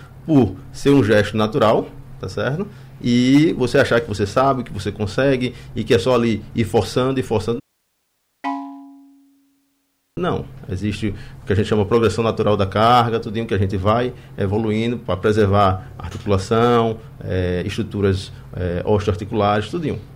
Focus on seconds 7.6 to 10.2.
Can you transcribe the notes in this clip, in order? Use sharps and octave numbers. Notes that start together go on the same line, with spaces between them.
C#4 F5 G#5 B5 C6